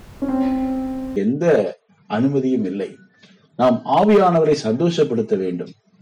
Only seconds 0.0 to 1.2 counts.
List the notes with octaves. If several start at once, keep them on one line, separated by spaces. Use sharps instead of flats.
C#4
C4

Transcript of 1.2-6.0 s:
எந்த அனுமதியும் இல்லை. நாம் ஆவியானவரை சந்தோஷப்படுத்த வேண்டும்.